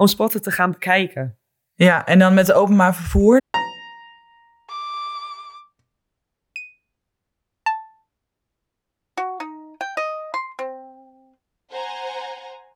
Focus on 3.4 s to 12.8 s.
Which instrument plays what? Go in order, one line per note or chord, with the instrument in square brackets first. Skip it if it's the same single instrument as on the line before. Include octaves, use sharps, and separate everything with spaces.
[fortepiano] A#5
[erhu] D6
[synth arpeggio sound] D#7
A5
[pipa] F#4
D#4
G5
D#5
C6
C4
[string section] C5 F#5 G#5 A#5